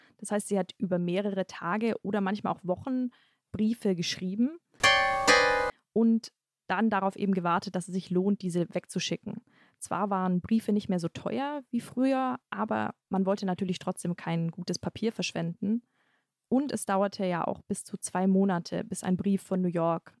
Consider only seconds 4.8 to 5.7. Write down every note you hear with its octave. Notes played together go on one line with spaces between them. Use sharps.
C#5 D5 G5 C6
B4 C5 D5 D#5 G#5